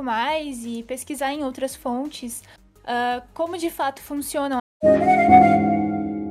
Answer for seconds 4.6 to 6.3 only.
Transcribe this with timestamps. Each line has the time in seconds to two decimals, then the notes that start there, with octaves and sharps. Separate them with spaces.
4.82 G#2 E3 G#3 C#4 F#4 D#5
5.01 F5
5.06 F#5
5.16 F5
5.28 G#2 E3 G#3 C#4 F#4 F#5
5.40 F5